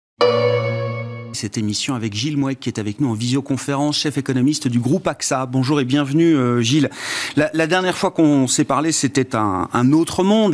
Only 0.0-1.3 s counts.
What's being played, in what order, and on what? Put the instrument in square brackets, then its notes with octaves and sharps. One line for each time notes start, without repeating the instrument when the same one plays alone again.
[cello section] A#2 C#5 [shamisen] B4 D5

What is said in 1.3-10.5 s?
cette émission avec Gilles Mouek qui est avec nous en visioconférence, chef économiste du groupe AXA. Bonjour et bienvenue euh, Gilles. La, dernière fois qu'on s'est parlé, c'était un, autre monde.